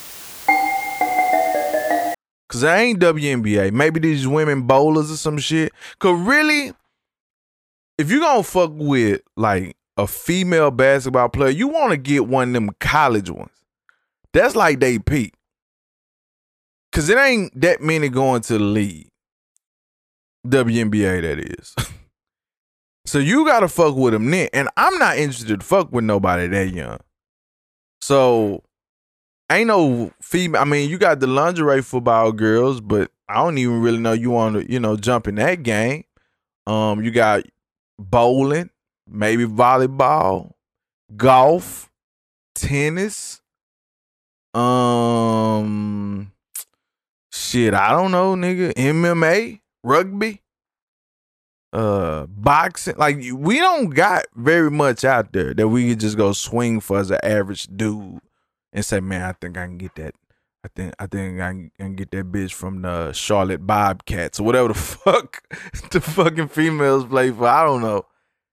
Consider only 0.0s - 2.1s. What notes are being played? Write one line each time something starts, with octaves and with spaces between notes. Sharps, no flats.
G5
F#5
F#5
E5
D5
D#5
F5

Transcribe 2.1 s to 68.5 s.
Cause I ain't WNBA. Maybe these women bowlers or some shit. Cause really, if you gonna fuck with like a female basketball player, you wanna get one of them college ones. That's like they peak. Cause it ain't that many going to the league. WNBA, that is. So you gotta fuck with them then. And I'm not interested to fuck with nobody that young. So ain't no female. I mean, you got the lingerie football girls, but I don't even really know you want to, you know, jump in that game. Um, you got bowling, maybe volleyball, golf, tennis. Um, shit, I don't know, nigga. MMA, rugby uh boxing like we don't got very much out there that we could just go swing for as an average dude and say man i think i can get that i think i think i can, get that bitch from the charlotte bobcats or whatever the fuck the fucking females play for i don't know